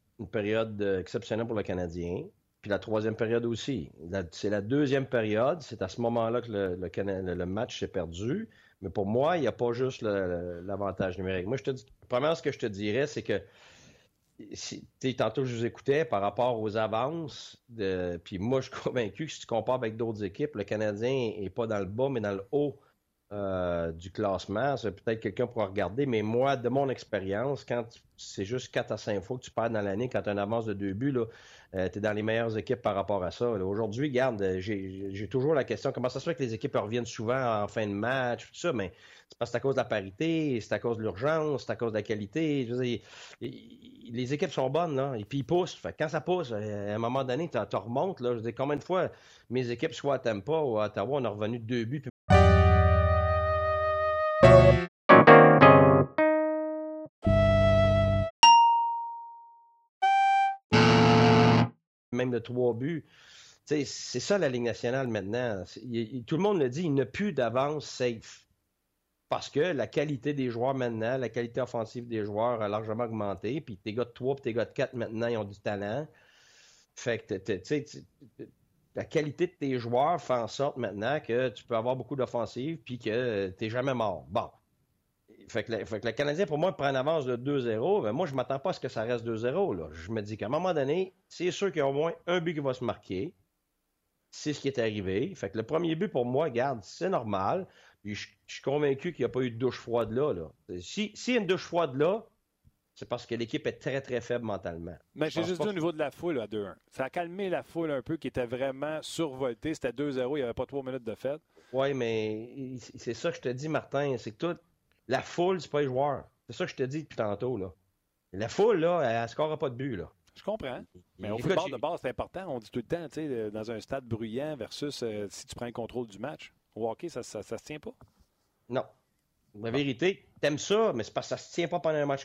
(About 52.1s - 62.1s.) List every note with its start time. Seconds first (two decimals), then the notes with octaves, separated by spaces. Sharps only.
52.30 E2 G2 F#3 G4 D5 D#5 F#5
54.43 D2 B2 F3 A#3 F#4 C#5 E5
55.09 A1 A#2 F#3 C#4 D#4 D5
55.27 D#3 A#3 C4 C#4 F#4 D5
55.61 G1 C3 C#4 G#4 D#5
56.18 D#4
57.26 G1 C2 G2 E5
58.43 A#5
60.03 G5
60.73 E2 A#2 A4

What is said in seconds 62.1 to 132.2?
même de trois buts c'est ça la Ligue nationale maintenant. tout le monde le dit, il n'y a plus d'avance safe. Parce que la qualité des joueurs maintenant, la qualité offensive des joueurs a largement augmenté. Puis tes gars de 3 et tes gars de 4 maintenant, ils ont du talent. Fait que, la qualité de tes joueurs fait en sorte maintenant que tu peux avoir beaucoup d'offensives puis que tu n'es jamais mort. Bon. Fait que, le, Canadien, pour moi, prend une avance de 2-0. Ben moi, je m'attends pas à ce que ça reste 2-0. Je me dis qu'à un moment donné, c'est sûr qu'il y a au moins un but qui va se marquer c'est ce qui est arrivé. Fait que le premier but, pour moi, garde, c'est normal. Puis je, suis convaincu qu'il n'y a pas eu de douche froide là. là. Si, si y a une douche froide là, c'est parce que l'équipe est très, très faible mentalement. Mais j'ai juste dit au niveau de la foule à 2-1. Ça a calmé la foule un peu qui était vraiment survoltée. C'était 2-0, il n'y avait pas trois minutes de fête. Oui, mais c'est ça que je te dis, Martin. C'est que tout, la foule, c'est pas les joueurs. C'est ça que je te dis depuis tantôt. Là. La foule, là, elle ne scorera pas de but. Là. Je comprends. Mais au football de base, c'est important. On dit tout le temps, tu sais, dans un stade bruyant versus euh, si tu prends le contrôle du match. Au hockey, ça, ça, se tient pas. Non. La vérité, t'aimes ça, mais c'est parce que ça se tient pas pendant un match